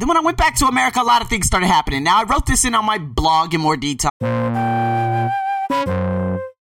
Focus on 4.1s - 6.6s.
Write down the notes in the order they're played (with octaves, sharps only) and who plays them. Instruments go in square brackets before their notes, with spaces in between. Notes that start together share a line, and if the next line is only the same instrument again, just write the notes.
[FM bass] A#2 [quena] C5
[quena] G5
[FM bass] C#4 [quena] B5
[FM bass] F#2 [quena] C5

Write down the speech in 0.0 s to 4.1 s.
Then when I went back to America, a lot of things started happening. Now, I wrote this in on my blog in more detail.